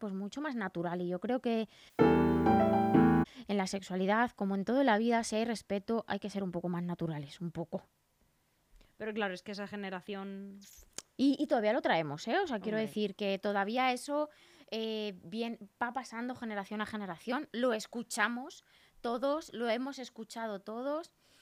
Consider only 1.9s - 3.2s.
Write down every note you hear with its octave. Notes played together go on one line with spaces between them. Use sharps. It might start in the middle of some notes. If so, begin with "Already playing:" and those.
E2 E3 G3 A4
A2 G3 G5
E5
G5
E2 E3 A3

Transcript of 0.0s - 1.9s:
pues mucho más natural. Y yo creo que